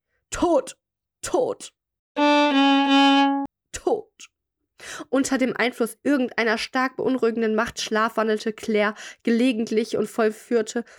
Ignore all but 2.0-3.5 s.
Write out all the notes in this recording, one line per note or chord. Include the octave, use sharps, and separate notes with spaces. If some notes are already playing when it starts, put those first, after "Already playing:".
D4
C#4
C#4